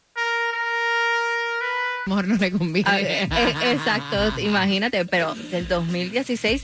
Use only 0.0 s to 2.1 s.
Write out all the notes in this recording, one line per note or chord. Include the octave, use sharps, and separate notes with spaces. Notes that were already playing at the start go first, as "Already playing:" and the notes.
A#4
A#4
B4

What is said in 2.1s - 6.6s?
mejor no le conviene. Ver, eh, exacto, imagínate, pero del 2016